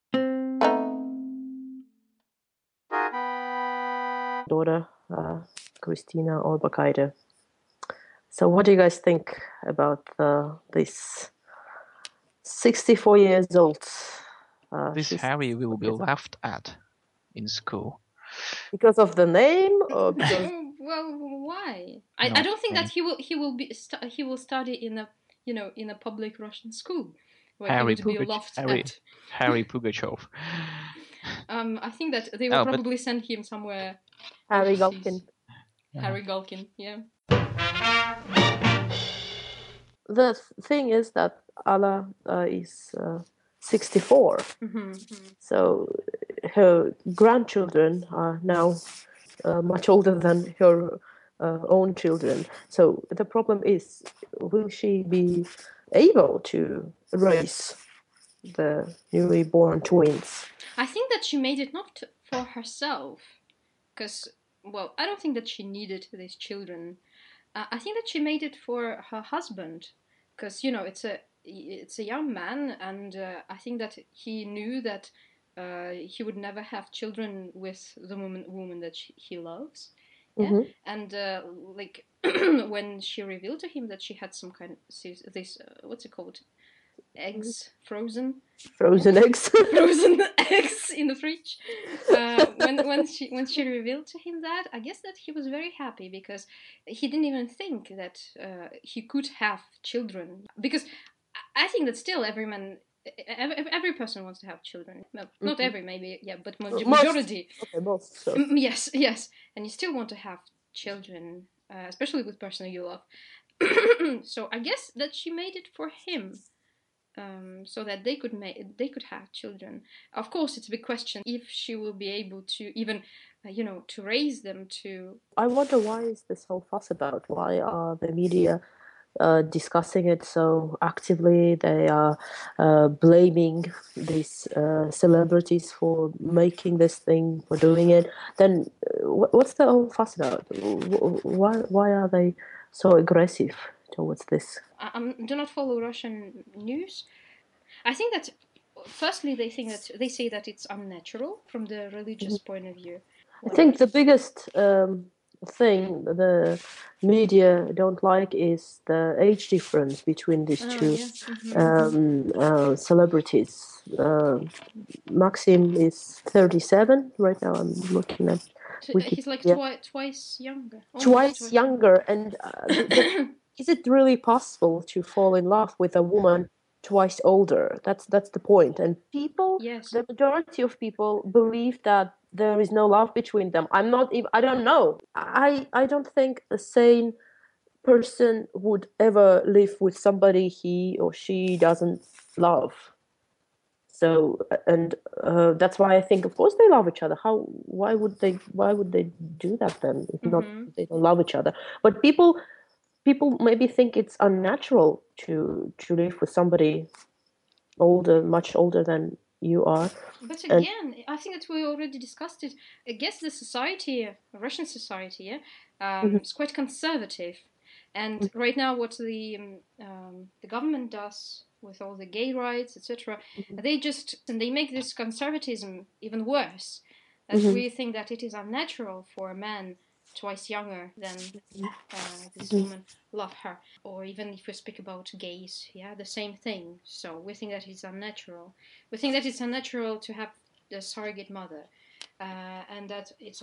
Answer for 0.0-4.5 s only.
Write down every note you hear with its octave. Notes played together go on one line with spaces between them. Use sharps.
C4
A3 B3 D#4
D#4 F4 F#4 G#4 A#4 D#5
B3 G5 B5